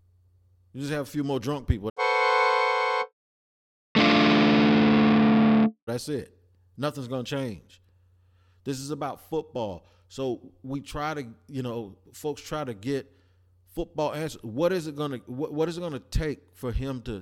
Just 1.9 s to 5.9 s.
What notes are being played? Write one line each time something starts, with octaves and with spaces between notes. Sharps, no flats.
A4 B4 C5 F#5 C6 C#6
A3 D4 F4